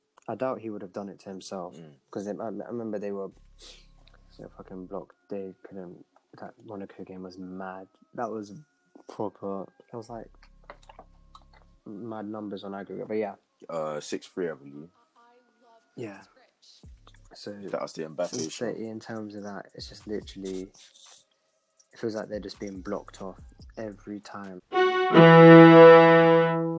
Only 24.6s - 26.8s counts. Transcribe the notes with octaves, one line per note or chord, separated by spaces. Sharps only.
F#4
E3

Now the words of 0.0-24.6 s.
I doubt he would have done it to himself Mm. because I, I remember they were you know, fucking blocked. They couldn't. That Monaco game was mad. That was proper. It was like mad numbers on aggregate. But yeah, Uh, six three, I believe. Yeah. so That was the Mbappe. Sin show. City in terms of that, it's just literally it feels like they're just being blocked off every time.